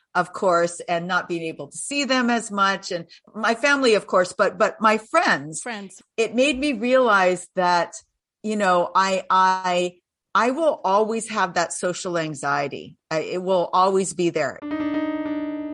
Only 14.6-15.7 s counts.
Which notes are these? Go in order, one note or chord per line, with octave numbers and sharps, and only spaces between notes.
D4
D#4
D4
D#4
D4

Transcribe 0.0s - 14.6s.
of course, and not being able to see them as much and my family, of course, but, but my friends, friends, it made me realize that you know, I, I, I will always have that social anxiety. it will always be there.